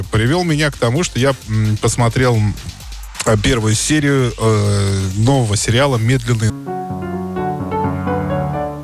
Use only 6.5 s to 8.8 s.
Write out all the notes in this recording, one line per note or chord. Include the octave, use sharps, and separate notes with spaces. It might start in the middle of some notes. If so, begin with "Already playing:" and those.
Already playing: C#3
F#3 F#4
F#2
F4
F#3
D3 F#4
F#2
A4
F#2
D2 B4
D3 C#5
D3 D5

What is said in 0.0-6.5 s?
привел меня к тому, что я посмотрел первую серию э, нового сериала «Медленные